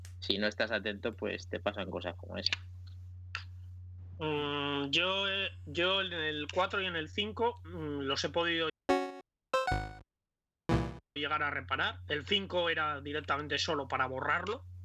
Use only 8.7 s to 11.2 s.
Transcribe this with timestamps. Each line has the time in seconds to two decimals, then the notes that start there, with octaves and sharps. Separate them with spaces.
8.89 C#4 F#4
9.53 C5 E6
9.67 G#1 F#5
10.69 C2 A#2 E3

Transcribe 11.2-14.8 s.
llegar a reparar. El 5 era directamente solo para borrarlo,